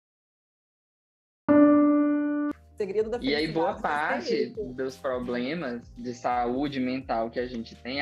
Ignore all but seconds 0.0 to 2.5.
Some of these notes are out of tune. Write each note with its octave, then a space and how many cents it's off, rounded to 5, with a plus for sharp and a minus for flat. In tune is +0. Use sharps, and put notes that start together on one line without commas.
D4 +0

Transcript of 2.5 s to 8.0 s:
segredo da E aí, boa parte dos problemas de saúde mental que a gente tem